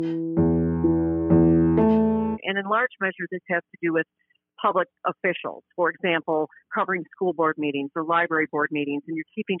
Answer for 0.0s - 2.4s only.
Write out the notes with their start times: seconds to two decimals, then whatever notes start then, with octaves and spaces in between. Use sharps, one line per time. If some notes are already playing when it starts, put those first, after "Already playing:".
Already playing: E3
0.37 E2
0.84 E3
1.30 E2
1.77 A3